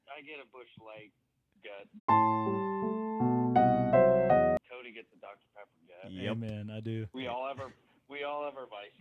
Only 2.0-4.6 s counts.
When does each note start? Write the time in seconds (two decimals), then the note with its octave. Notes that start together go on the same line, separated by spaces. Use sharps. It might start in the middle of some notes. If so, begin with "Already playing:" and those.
2.08 A2 A5 C6
2.46 G3
2.82 A3
3.20 B2
3.56 C2 D#5 F#5
3.93 F#3 C5 E5
4.30 E2 D#5 F#5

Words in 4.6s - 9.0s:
Cody gets a Dr Pepper gut. Yeah, man, I do. We all have our, we all have our vices.